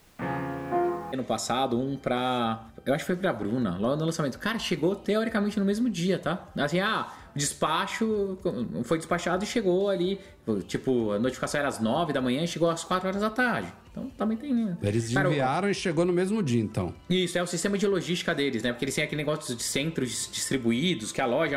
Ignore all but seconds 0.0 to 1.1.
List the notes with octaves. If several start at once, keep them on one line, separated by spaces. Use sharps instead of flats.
E2 C#3 F3
E2 E3 G#3 F4